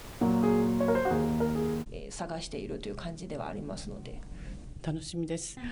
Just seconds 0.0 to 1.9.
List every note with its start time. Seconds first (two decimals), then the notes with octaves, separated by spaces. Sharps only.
0.21 A#2 F#3 A#3 F#4
0.43 G#4
0.80 C#5
0.88 A#4
0.95 C5
1.05 F#4
1.10 D#2 D#3 A#3 G#4
1.40 A#4
1.55 G#4